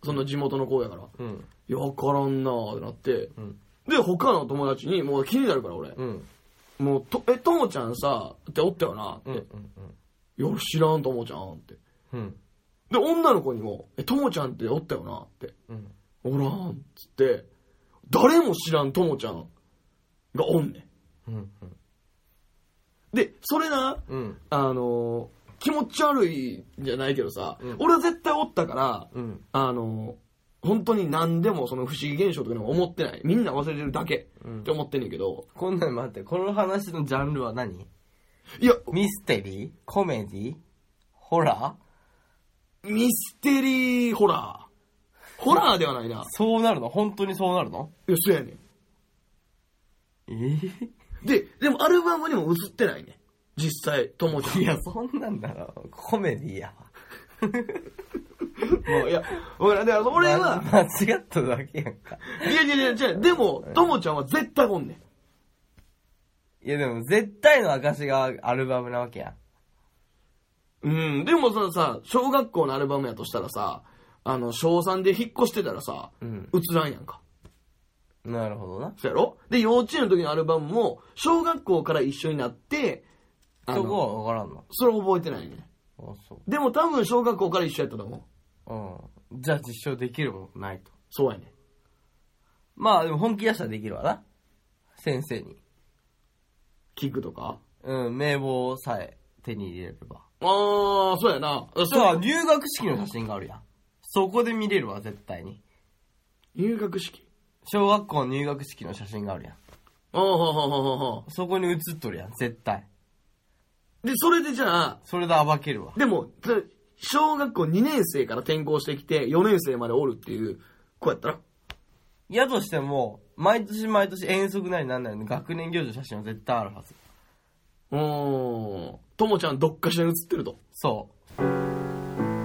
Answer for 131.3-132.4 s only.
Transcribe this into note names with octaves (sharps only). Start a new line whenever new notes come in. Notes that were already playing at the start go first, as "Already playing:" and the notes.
C#3 F#3 C#4 G4 B4
A2 E3 A3